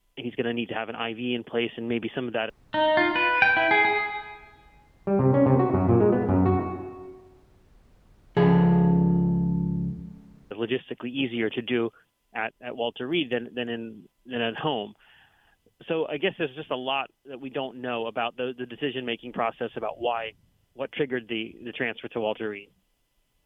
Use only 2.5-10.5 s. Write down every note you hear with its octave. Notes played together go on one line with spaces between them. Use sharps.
D#4
F4
B4
G5
E4
G#4
G#4
G3
C3
C#4
C3
F#4
F#2
A#2
G#3
B3
F#2
F#4
C#2 F3 G#4 A4